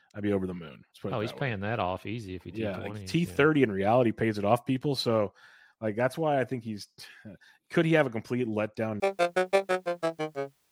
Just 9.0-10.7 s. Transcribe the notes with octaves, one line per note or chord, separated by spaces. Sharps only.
G3
F3
F#3
G3
F#3
F3
E3
D#3
C#3